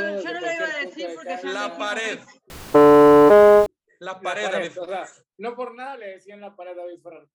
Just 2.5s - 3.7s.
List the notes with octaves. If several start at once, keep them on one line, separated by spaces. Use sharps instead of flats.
D3
G#3